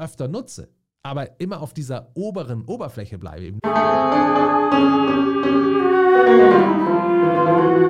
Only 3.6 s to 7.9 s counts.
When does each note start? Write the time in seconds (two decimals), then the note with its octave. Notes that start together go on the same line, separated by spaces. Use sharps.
3.64 A3 G#4
3.76 A3
3.87 C4
4.12 D4
4.36 D4
4.72 C#4
5.07 C#4 G4
5.43 C#4
5.79 F#4
6.15 B3
6.26 A#3
6.39 G#3
6.51 G3 F4
6.59 E4
6.69 D#4
6.78 E4
6.86 F3 F4
7.22 E3
7.35 E3
7.46 F3
7.58 E3 F#4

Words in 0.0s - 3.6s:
öfter nutze, aber immer auf dieser oberen Oberfläche bleibe, eben